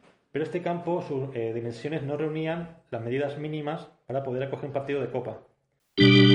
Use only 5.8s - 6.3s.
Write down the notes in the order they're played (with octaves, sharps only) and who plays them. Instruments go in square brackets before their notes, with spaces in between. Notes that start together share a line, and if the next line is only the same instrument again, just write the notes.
[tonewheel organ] B2 G3 D4 G4